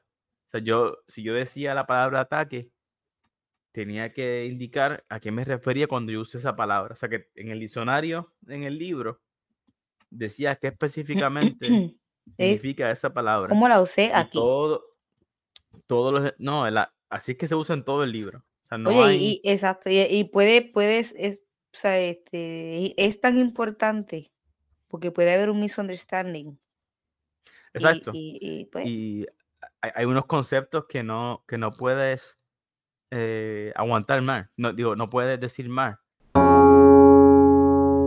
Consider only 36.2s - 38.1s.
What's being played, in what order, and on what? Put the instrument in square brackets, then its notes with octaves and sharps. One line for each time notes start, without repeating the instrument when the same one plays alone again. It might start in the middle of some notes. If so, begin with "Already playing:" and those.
[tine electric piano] F2 [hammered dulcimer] C#3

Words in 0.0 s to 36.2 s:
O sea, yo, si yo decía la palabra ataque, tenía que indicar a qué me refería cuando yo usé esa palabra. O sea, que en el diccionario, en el libro, decía qué específicamente significa esa palabra. ¿Cómo la usé aquí? todo, todos los, no, así es que se usa en todo el libro. O sea, no Oye, hay, y, exacto, y, puede, puedes, es, o sea, este, es tan importante porque puede haber un misunderstanding. Exacto. Y, pues hay, hay, unos conceptos que no, que no puedes eh, aguantar más. No, digo, no puedes decir más.